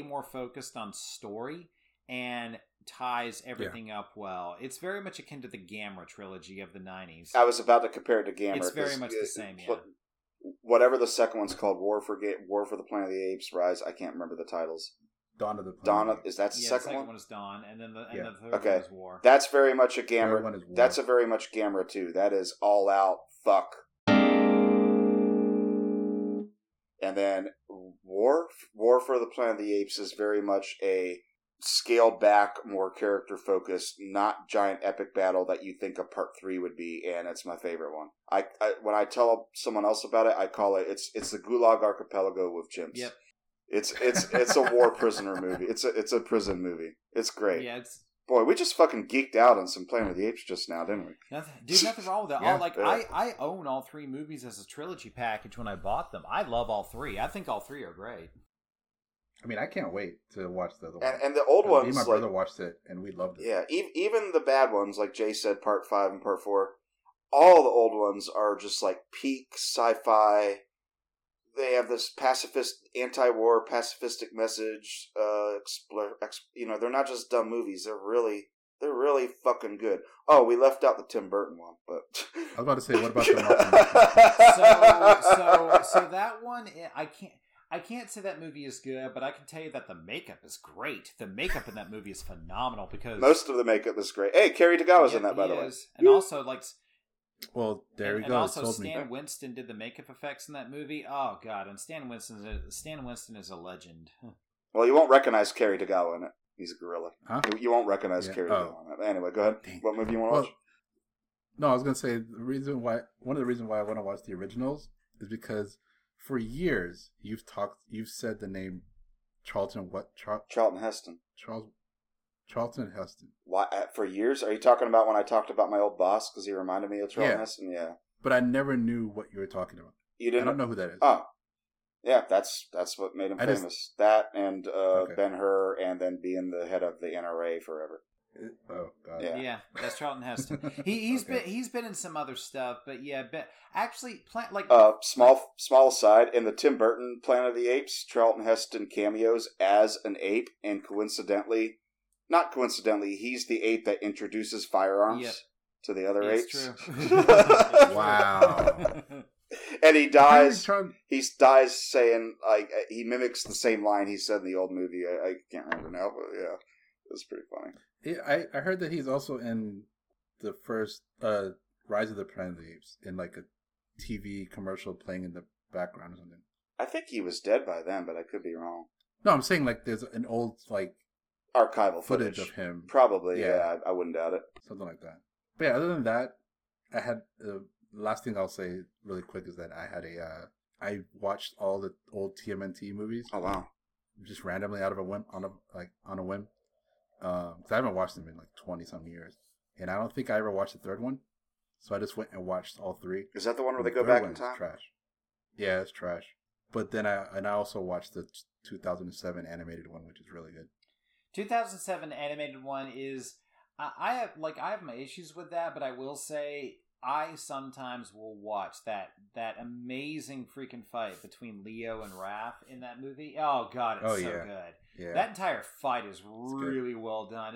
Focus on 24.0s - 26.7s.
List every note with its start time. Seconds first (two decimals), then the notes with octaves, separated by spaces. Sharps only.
24.07 G#3 A#3 C4 D4 G4